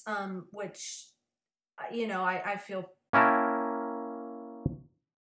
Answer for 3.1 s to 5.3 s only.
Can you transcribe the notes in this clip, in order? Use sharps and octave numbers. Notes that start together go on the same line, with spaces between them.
A#3 C#4 E4 A#4 G5 A5